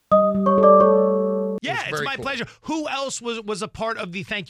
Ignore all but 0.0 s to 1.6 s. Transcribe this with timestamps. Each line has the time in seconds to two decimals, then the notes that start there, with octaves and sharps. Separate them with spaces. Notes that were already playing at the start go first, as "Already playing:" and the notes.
0.11 G3 D#5 D#6
0.35 G3
0.46 C#5 C#6
0.58 A4
0.63 D5 D6
0.80 A4 C#5 C#6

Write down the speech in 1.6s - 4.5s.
Yeah, was it's my cool. pleasure. Who else was was a part of the thank